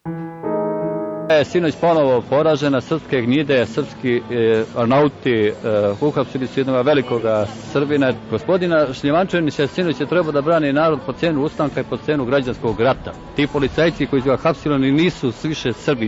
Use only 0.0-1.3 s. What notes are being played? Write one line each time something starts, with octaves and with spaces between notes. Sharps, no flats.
E3
A3 D#4 G#4
E3